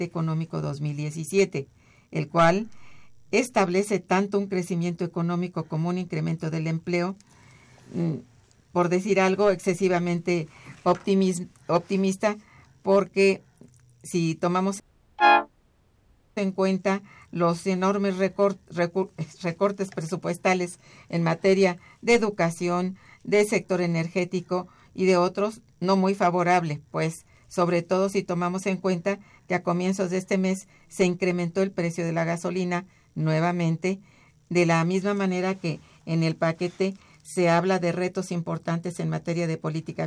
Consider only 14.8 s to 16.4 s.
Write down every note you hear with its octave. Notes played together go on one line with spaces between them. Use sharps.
A3 D4 F4 G#5